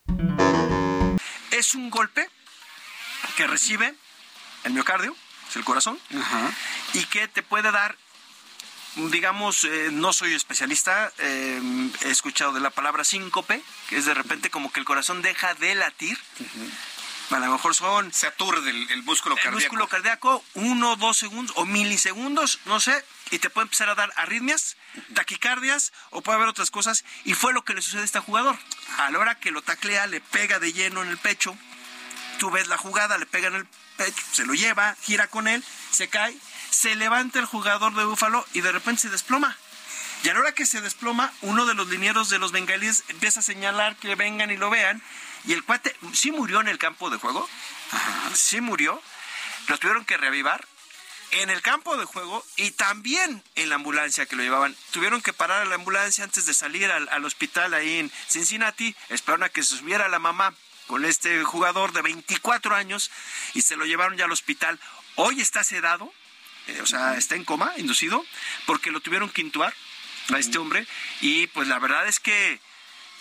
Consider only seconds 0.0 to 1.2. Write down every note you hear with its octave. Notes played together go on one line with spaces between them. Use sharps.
F#3
E3
D3
F#2 E3
E2
F#2 E3
F#3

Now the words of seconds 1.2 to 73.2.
Es un golpe que recibe el miocardio, es el corazón, y que te puede dar digamos, eh, no soy especialista, eh, he escuchado de la palabra síncope, que es de repente como que el corazón deja de latir a lo mejor son... Se aturde el, músculo cardíaco. El músculo cardíaco, uno, dos segundos o milisegundos, no sé, y te puede empezar a dar arritmias, taquicardias o puede haber otras cosas. Y fue lo que le sucede a este jugador. A la hora que lo taclea, le pega de lleno en el pecho. Tú ves la jugada, le pega en el pecho, se lo lleva, gira con él, se cae, se levanta el jugador de Búfalo y de repente se desploma. Y a la hora que se desploma, uno de los linieros de los bengalíes empieza a señalar que vengan y lo vean. Y el cuate sí murió en el campo de juego. Sí murió. Lo tuvieron que reavivar en el campo de juego y también en la ambulancia que lo llevaban. Tuvieron que parar a la ambulancia antes de salir al, hospital ahí en Cincinnati. Esperaron a que se subiera la mamá con este jugador de 24 años y se lo llevaron ya al hospital. Hoy está sedado, o sea, está en coma, inducido, porque lo tuvieron que intubar a este hombre. Y pues la verdad es que